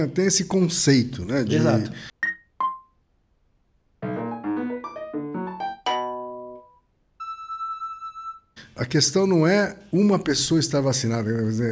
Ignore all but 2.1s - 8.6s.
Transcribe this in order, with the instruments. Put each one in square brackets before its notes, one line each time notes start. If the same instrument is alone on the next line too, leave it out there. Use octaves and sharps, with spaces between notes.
[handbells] A#6
C6
[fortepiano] B1
A#2
G#5
G#2
B3
B4
D6
D#5
D3
F#3
A5
G5
[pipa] B2 [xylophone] B5
[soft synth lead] E6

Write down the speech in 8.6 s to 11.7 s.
A questão não é uma pessoa estar vacinada,